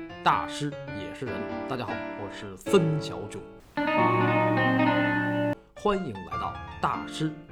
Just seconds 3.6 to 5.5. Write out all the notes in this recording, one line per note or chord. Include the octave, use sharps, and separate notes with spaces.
D4
D#4
A#2 F#3 F#4
D4
D#4
C4
D#4
D4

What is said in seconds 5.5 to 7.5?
欢迎来到大师